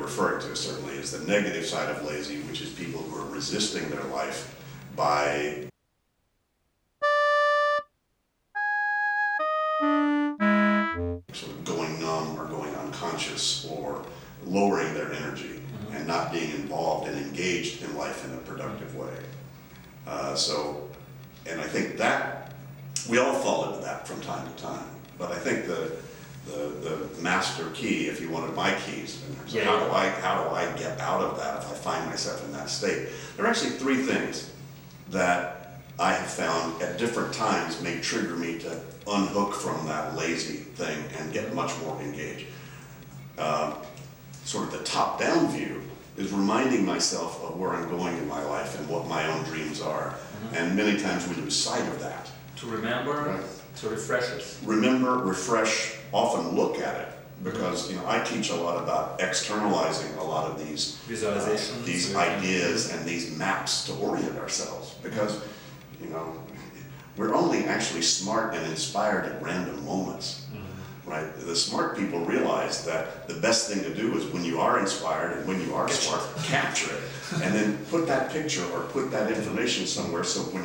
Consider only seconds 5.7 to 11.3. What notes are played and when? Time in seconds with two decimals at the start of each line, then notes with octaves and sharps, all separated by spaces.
7.03 D5
8.56 G#5
9.40 D#5
9.82 D4
10.41 G#3 E4
10.93 F2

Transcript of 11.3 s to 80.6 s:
sort of going numb or going unconscious or lowering their energy and not being involved and engaged in life in a productive way. Uh, so, and I think that we all fall into that from time to time. But I think the the, the master key, if you wanted my keys, in terms of how do I how do I get out of that if I find myself in that state? There are actually three things that I have found at different times may trigger me to unhook from that lazy thing and get much more engaged sort of the top-down view is reminding myself of where I'm going in my life and what my own dreams are. Mm-hmm. And many times we lose sight of that. To remember, Right. to refresh us. Remember, refresh, often look at it. Mm-hmm. Because you know, I teach a lot about externalizing a lot of these uh, Visualizations. uh, these ideas and these maps to orient ourselves. Because you know, we're only actually smart and inspired at random moments. Mm-hmm. Right? The smart people realize that the best thing to do is when you are inspired and when you are smart, capture it. And then put that picture or put that information somewhere so when